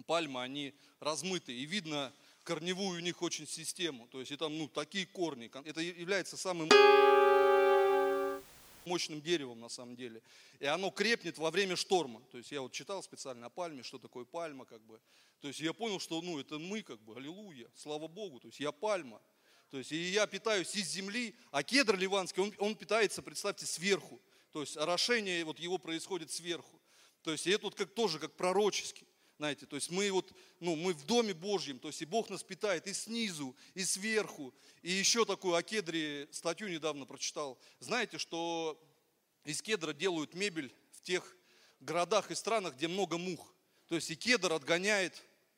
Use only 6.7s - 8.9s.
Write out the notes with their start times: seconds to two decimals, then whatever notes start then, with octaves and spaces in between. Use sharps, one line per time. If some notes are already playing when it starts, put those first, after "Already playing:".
6.71 C#4 G4 G#4